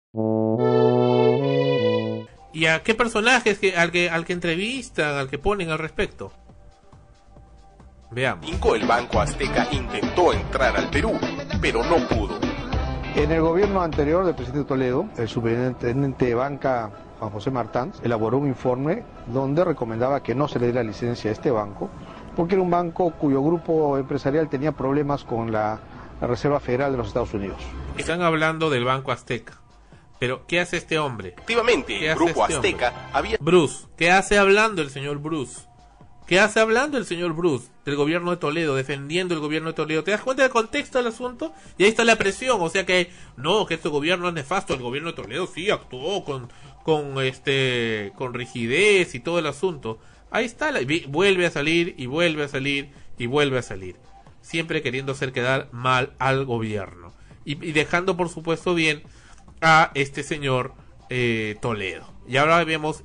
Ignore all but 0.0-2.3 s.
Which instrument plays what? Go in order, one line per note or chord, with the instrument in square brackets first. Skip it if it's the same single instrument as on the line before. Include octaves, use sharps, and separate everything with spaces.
[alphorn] A2
[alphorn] B2 [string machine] A4
[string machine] A4
[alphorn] C#3 [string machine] B4
[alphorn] A2